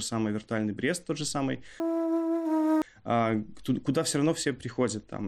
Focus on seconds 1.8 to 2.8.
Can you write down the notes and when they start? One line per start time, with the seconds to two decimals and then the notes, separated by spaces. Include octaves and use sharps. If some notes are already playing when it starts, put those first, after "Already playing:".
Already playing: E4
2.46 D#4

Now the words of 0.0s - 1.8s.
же самое виртуальный Брест, тот же самый,